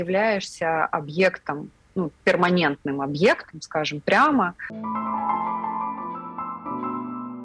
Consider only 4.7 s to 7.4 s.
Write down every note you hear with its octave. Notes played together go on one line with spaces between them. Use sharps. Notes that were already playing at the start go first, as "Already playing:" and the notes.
Already playing: A2 E3 A3
B5 D6
C6 E6
B5 D6
A5
G#5 B5
F3 A3 C4 A5 C6
B5 D6
A5 C6
B5 D6
F3 B3 E4 B5 D6
E6
C6 E6
B2 A3 D4 B5 D6
C6 E6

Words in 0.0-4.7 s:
являешься объектом ну, перманентным объектом, скажем, прямо,